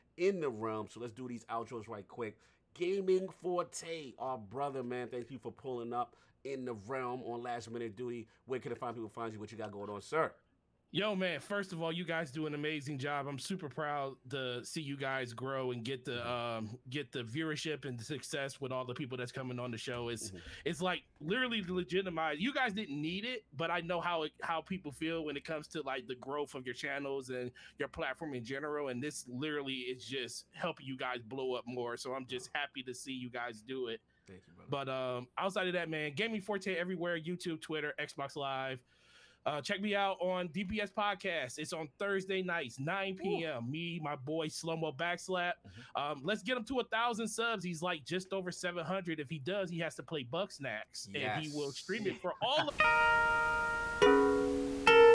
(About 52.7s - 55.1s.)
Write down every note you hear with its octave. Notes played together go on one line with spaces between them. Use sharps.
A#4 D#5
C#4 G#4 B4
A4 A#4